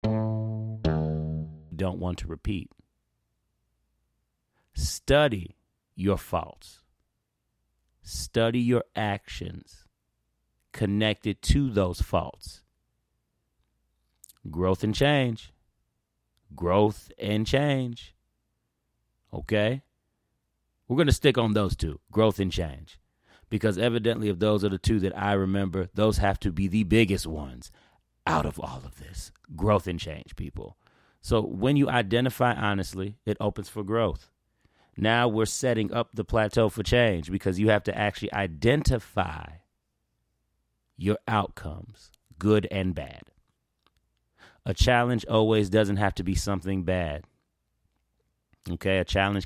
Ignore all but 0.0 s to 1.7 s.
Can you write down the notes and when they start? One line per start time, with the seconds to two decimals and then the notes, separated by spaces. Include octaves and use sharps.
0.04 A2
0.85 D#2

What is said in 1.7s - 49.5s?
don't want to repeat. Study your faults, study your actions connected to those faults. Growth and change. Growth and change. Okay? We're going to stick on those two growth and change. Because evidently, if those are the two that I remember, those have to be the biggest ones out of all of this growth and change, people. So when you identify honestly, it opens for growth. Now we're setting up the plateau for change because you have to actually identify your outcomes, good and bad. A challenge always doesn't have to be something bad. Okay, a challenge